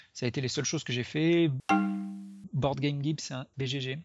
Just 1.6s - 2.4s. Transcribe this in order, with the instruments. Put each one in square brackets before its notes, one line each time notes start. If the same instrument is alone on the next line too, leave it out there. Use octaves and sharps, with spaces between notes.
[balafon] G3 D#4 G5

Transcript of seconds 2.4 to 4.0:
Board Game Geek, c'est un BGG.